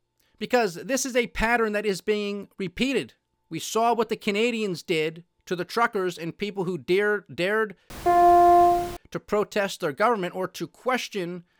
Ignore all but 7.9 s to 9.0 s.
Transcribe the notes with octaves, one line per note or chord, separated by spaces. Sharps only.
F4